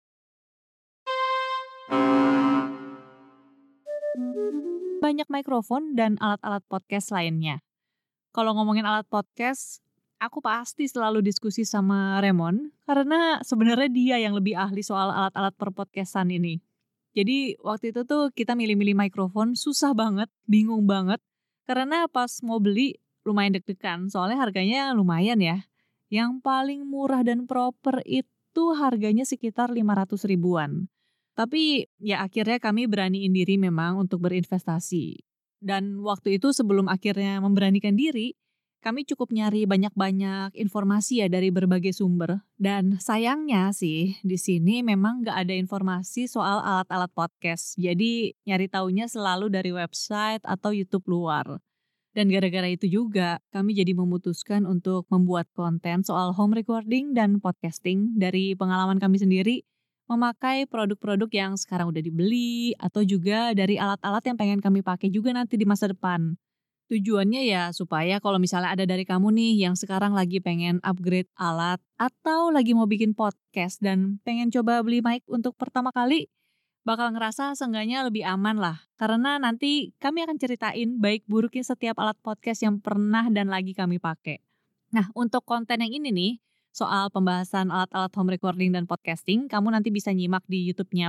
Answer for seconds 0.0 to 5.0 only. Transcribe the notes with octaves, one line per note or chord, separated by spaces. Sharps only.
C5
D2 C3 C#4
D5
D5
B3
G#4
D4
F4
F#4